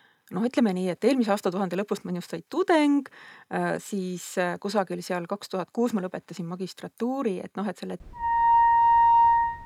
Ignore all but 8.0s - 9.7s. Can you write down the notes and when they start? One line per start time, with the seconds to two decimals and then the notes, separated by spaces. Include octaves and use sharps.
8.16 A#5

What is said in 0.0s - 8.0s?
noh, ütleme nii, et eelmise aastatuhande lõpust ma minust sai tudeng, äh, siis äh, kusagil seal kaks tuhat kuus ma lõpetasin magistratuuri, et noh, et selle